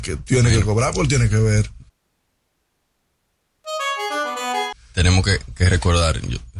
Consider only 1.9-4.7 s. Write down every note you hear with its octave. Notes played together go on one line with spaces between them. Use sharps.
D#5
C#5
G#4
D4
B3
B3
G#4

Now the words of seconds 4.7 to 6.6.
Tenemos que, que recordar, yo,